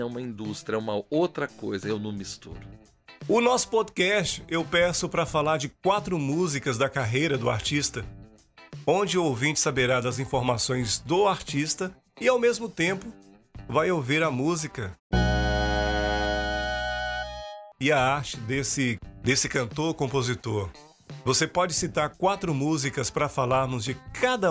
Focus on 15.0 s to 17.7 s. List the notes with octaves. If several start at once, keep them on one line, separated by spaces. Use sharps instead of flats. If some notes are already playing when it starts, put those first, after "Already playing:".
B1 G#2 D#5 F#5 G#5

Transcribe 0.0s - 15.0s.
uma indústria, é uma outra coisa, eu não misturo. O nosso podcast eu peço para falar de quatro músicas da carreira do artista, onde o ouvinte saberá das informações do artista e ao mesmo tempo vai ouvir a música